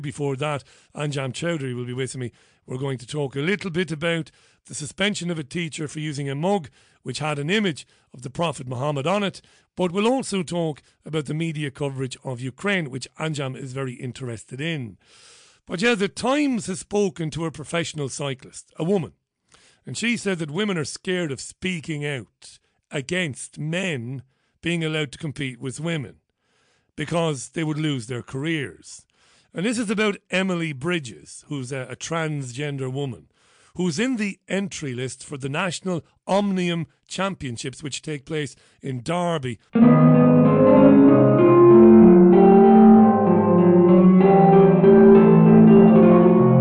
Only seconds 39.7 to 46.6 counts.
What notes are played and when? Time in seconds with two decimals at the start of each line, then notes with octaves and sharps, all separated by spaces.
39.75 A#3
39.82 D#3 B3
40.14 G#2 B3
40.45 G#3 C4
40.66 D4
40.76 G#3 C#4
41.07 C3 D#4
41.38 C3 F4
41.70 A3
42.01 F#3
42.33 A3 G4
42.64 A3
42.95 G#2
43.27 F3
43.58 F#3
43.89 F#3
44.20 E2 G4
44.52 F#3 G4
44.83 A2 G4
45.15 E3 A4
45.46 A2 G4
45.67 G4
45.78 F3
45.88 G4
45.95 F#4
46.03 F4
46.09 A3 F#4
46.39 C3